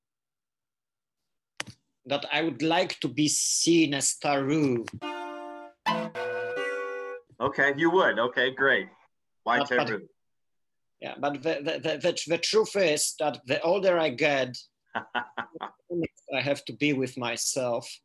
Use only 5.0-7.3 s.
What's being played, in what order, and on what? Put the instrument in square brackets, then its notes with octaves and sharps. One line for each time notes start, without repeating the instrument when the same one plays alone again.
[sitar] D4 F4
[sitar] F2 E3 [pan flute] A3 [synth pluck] A5 B5 C6
[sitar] A2 [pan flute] B4
[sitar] C#4 G4